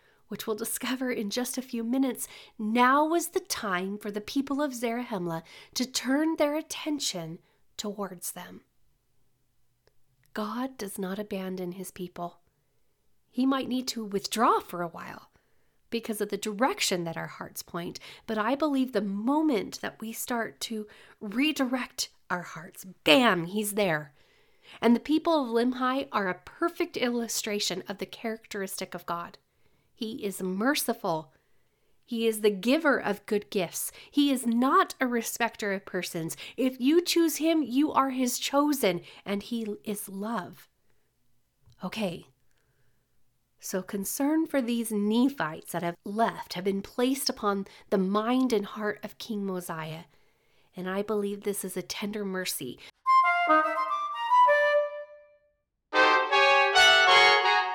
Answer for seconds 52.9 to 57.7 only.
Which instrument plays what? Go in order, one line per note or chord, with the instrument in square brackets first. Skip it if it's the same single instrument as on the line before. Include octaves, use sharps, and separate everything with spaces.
[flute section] C6
F5
D#4
E5
C6
D6
A#5
B5
D5
[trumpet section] D#4 F#4 G4 A4 C5
G4 C#5 G#5
G4 A4 E5 F#5
F#4 G#4 A#4 C#5 C6 C#6
F#4 G#4 A#5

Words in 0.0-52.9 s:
which we'll discover in just a few minutes, now was the time for the people of Zarahemla to turn their attention towards them. God does not abandon his people. He might need to withdraw for a while because of the direction that our hearts point, but I believe the moment that we start to redirect our hearts. Bam, he's there. And the people of Limhi are a perfect illustration of the characteristic of God. He is merciful. He is the giver of good gifts. He is not a respecter of persons. If you choose him, you are his chosen, and he is love. Okay. So, concern for these Nephites that have left have been placed upon the mind and heart of King Mosiah and I believe this is a tender mercy.